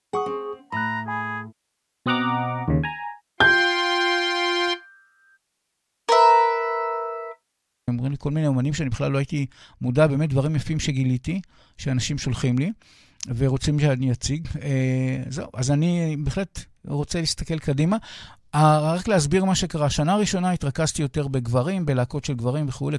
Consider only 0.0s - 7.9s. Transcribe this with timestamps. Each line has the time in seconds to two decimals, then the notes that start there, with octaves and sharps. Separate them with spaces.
0.13 G#4 F#5 C#6 D#6
0.26 C4
0.72 A2 A#5 B5 F#6
1.08 G#4 G#5 B5
2.06 B2 C4 D#5 F#5 A#5 D6
2.68 D#2 C#3
2.84 G#5 A#5
3.40 F4 G5 C6 G6
6.09 A#4 B4 E5